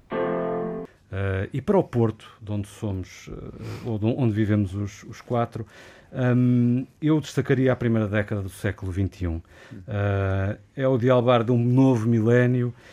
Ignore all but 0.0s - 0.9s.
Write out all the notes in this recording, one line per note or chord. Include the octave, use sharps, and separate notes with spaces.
C3 F3 A3